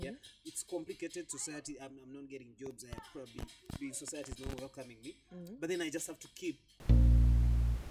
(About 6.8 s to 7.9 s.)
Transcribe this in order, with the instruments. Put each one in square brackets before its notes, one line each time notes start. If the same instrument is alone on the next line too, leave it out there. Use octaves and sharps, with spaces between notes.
[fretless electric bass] A#1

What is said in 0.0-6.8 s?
Yeah, it's complicated society. I'm, I'm not getting jobs. I probably being society is not welcoming me. Mm-hmm. But then I just have to keep